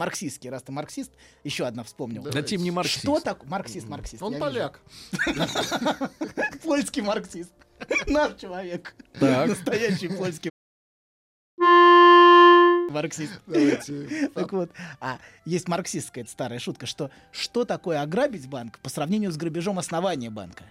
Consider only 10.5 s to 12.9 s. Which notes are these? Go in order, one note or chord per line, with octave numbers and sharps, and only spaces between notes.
F4